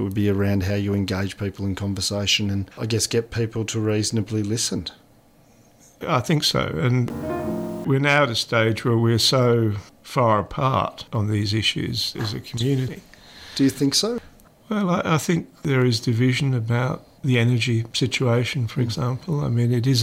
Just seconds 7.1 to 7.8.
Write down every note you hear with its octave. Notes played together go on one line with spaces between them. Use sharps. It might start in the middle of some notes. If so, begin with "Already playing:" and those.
Already playing: F1 D#2 D3
D#4
F4
D#4
A1 A2 F3